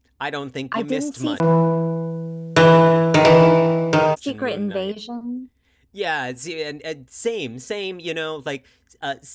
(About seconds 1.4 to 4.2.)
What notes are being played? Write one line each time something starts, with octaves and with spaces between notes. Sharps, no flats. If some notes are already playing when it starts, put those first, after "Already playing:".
Already playing: E3
E3
D#3
E3
D#3